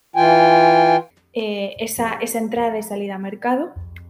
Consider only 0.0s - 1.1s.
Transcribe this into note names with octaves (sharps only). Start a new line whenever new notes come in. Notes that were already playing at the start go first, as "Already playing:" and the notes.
E3 F4 G5 G#5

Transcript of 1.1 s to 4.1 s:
eh, esa, entrada y salida a mercado,